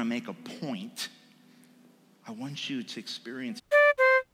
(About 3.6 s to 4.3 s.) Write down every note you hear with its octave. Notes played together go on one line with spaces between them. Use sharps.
D5
C5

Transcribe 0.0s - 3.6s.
make a point. I want you to experience